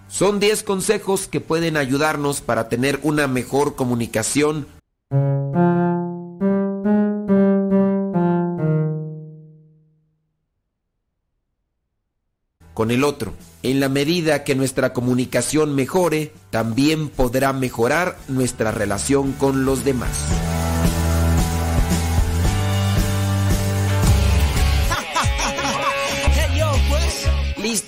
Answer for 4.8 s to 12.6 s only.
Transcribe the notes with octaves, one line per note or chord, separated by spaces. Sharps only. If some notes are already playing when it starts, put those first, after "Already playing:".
C#3
F3
G3
G#3
G3
G3
F3
D#3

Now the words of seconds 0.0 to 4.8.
Son 10 consejos que pueden ayudarnos para tener una mejor comunicación